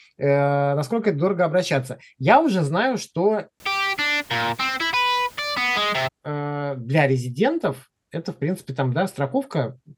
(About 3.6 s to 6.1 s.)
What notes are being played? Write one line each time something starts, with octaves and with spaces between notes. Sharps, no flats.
G4
D4
A#2
C4
E4
B4
D5
B3
G#3
C3